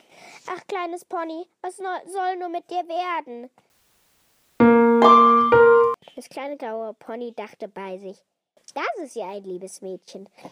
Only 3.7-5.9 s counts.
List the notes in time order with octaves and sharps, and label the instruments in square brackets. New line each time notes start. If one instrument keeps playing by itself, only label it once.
[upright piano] A#3
[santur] C6 D6
[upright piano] A#4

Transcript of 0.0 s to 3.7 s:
Ach, kleines Pony, was soll nur mit dir werden?